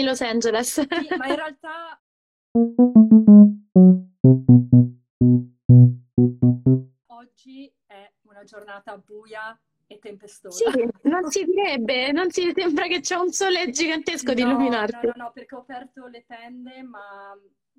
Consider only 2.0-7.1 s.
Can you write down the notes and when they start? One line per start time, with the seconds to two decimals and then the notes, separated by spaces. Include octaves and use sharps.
2.55 A#3
2.79 B3
2.95 A3
3.11 A3
3.28 G#3
3.76 F#3
4.24 C3
4.49 B2
4.73 B2
5.21 B2
5.69 B2
6.18 B2
6.42 B2
6.66 C3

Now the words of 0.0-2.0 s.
Los Angeles. Sì, ma in realtà